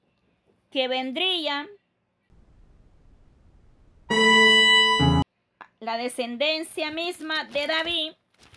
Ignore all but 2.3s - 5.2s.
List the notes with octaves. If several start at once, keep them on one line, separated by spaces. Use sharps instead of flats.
A3 B5
E2 C#3